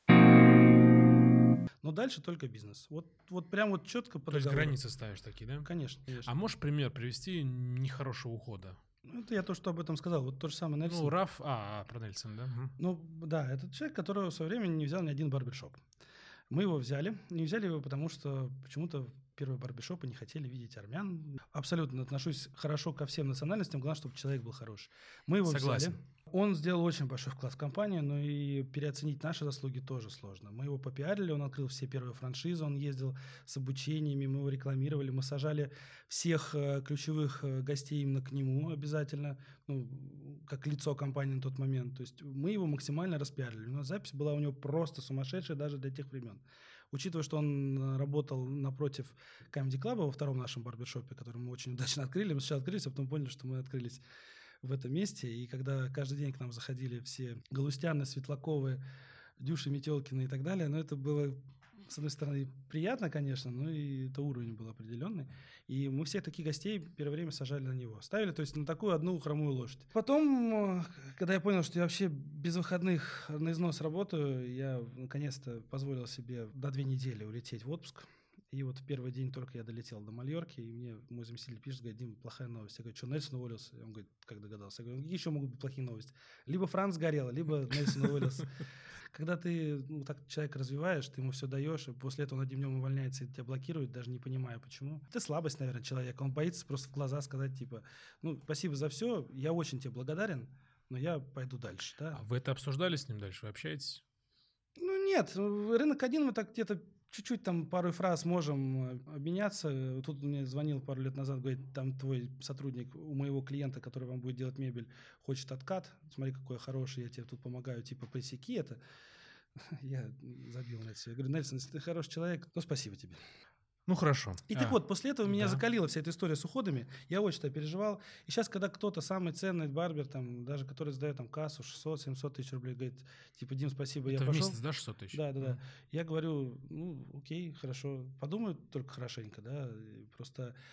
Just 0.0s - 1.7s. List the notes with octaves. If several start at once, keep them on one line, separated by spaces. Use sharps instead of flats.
B2 F3 A#3 C4 D#4 F#4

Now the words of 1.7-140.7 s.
Но дальше только бизнес. Вот, вот прям вот четко по То есть границы ставишь такие, да? Конечно, конечно. А можешь пример привести нехорошего ухода? Ну, это я то, что об этом сказал. Вот то же самое Нельсон. Ну, Раф... А, про Нельсон, да? Мгм. Ну, да, это человек, которого в свое время не взял ни один барбершоп. Мы его взяли. Не взяли его, потому что почему-то первые барбершопы не хотели видеть армян. Абсолютно отношусь хорошо ко всем национальностям. Главное, чтобы человек был хороший. Мы его Согласен. взяли. Он сделал очень большой вклад в компанию, но и переоценить наши заслуги тоже сложно. Мы его попиарили, он открыл все первые франшизы, он ездил с обучениями, мы его рекламировали, мы сажали всех э, ключевых э, гостей именно к нему обязательно, ну, как лицо компании на тот момент. То есть мы его максимально распиарили. У нас запись была у него просто сумасшедшая даже для тех времен. Учитывая, что он э, работал напротив Comedy Club во втором нашем барбершопе, который мы очень удачно открыли, мы сначала открылись, а потом поняли, что мы открылись в этом месте. И когда каждый день к нам заходили все Галустяны, Светлаковы, Дюши, Метелкины и так далее, но это было, с одной стороны, приятно, конечно, но и это уровень был определенный. И мы всех таких гостей первое время сажали на него. Ставили, то есть на такую одну хромую лошадь. Потом, э, когда я понял, что я вообще без выходных на износ работаю, я наконец-то позволил себе до две недели улететь в отпуск. И вот в первый день только я долетел до Мальорки, и мне мой заместитель пишет, говорит, Дим, плохая новость. Я говорю, что, Нельсон уволился? И он говорит, как догадался? Я говорю, какие еще могут быть плохие новости? Либо Франц сгорел, либо Нельсон уволился. Когда ты ну, так человека развиваешь, ты ему все даешь, и после этого он одним днем увольняется и тебя блокирует, даже не понимая почему. Это слабость, наверное, человека. Он боится просто в глаза сказать, типа, ну, спасибо за все, я очень тебе благодарен, но я пойду дальше. Да? А вы это обсуждали с ним дальше? Вы общаетесь? Ну нет, рынок один мы так где-то чуть-чуть там пару фраз можем э, обменяться. Тут мне звонил пару лет назад, говорит, там твой сотрудник у моего клиента, который вам будет делать мебель, хочет откат. Смотри, какой хороший, я тебе тут помогаю, типа пресеки это. Я забил на это все. Я говорю, Нельсон, если ты хороший человек, ну спасибо тебе. Ну, хорошо. И А, так вот, после этого меня да. закалила вся эта история с уходами. Я очень это переживал. И сейчас, когда кто-то самый ценный барбер, там, даже который сдает там кассу 600-700 тысяч рублей, говорит, типа, Дим, спасибо, Это я в пошел. месяц, да, 600 тысяч? Да, да, да. Я говорю, ну, окей, хорошо. Подумай только хорошенько, да. Просто